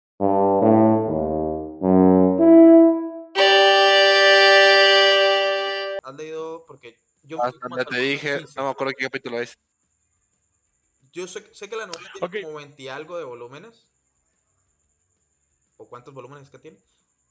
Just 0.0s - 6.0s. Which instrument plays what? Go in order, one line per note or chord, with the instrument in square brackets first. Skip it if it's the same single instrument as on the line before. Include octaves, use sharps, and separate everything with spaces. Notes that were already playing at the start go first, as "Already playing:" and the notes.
[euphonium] G2
A2
D#2
F#2
E4
[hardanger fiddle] G4 D5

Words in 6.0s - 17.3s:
¿Has leído? Porque yo. Hasta hasta te dije, 15. no me acuerdo qué capítulo es. Yo sé, sé que la novela tiene como 20 y algo de volúmenes. ¿O cuántos volúmenes es que tiene?